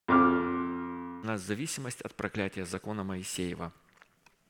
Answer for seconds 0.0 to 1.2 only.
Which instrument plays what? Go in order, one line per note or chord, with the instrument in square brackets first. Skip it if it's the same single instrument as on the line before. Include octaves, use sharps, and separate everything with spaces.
[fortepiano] F2 D6 F6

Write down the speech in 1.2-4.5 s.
нас в зависимость от проклятия закона Моисеева.